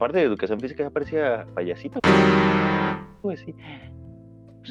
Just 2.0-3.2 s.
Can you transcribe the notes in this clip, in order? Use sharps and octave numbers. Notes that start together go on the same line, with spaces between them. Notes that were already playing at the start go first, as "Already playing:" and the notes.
F2 D#3 F#3 G3